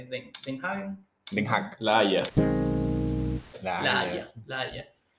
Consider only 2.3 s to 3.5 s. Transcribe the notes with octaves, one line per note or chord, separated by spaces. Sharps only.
B1 D#3 G#3 C4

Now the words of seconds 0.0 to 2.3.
es Den, Den Haag, Den Haag. La Haya.